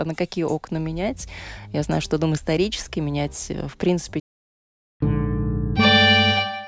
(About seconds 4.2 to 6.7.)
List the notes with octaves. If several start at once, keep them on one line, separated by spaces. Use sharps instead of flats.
A#1 G#2 D3
G2 G#3 A3 D5 G5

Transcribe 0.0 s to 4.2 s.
на какие окна менять, я знаю, что дом исторический, менять э, в принципе